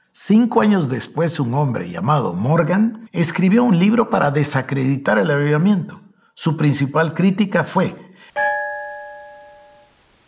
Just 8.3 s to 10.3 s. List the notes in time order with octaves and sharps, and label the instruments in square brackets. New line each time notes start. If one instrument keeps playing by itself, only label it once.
[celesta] D5 G#5 G#6 A6